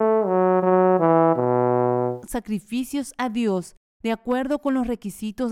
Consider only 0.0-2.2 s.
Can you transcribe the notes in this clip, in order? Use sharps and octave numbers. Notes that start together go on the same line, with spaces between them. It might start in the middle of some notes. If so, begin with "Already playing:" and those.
Already playing: A3
F#3
F#3
E3
B2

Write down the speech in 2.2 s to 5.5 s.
sacrificios a Dios de acuerdo con los requisitos